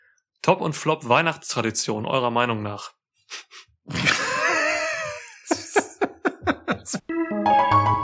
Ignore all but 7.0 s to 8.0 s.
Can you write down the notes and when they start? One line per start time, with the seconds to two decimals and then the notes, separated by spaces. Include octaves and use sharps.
7.09 E4
7.31 G#3
7.46 C#5 G#5
7.59 B5
7.71 G#2 C#6
7.86 B5